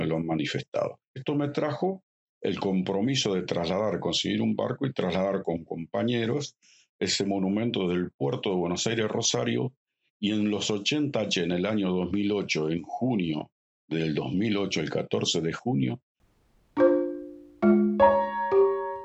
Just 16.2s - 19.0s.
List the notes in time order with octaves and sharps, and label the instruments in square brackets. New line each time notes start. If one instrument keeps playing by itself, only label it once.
[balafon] D4 F4 C5
G#3 F4
[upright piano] C#5 A#5
[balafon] G4